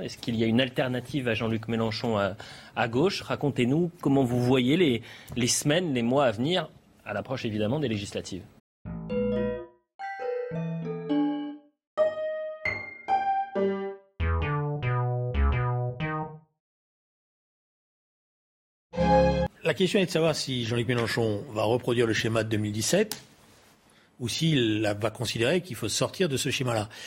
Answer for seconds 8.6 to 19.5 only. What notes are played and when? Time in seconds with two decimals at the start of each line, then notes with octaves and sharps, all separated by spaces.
8.85 A1
9.10 A#1 G#3 B4
9.32 F4 D#5
9.99 G5 G6 B6
10.19 A#4 B4 C#5
10.51 E3 E5
10.82 B3 A4
11.09 D4 D5 G#5 F#7
11.98 D#5
12.65 C7
13.08 G5
13.55 G3
14.20 E2
14.42 D3
14.83 B2
15.34 C#2
15.52 B2
16.00 D#3
18.96 C#2 F3 C5 G#5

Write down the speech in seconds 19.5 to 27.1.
La question est de savoir si Jean-Luc Mélenchon va reproduire le schéma de 2017 ou s'il va considérer qu'il faut sortir de ce schéma-là.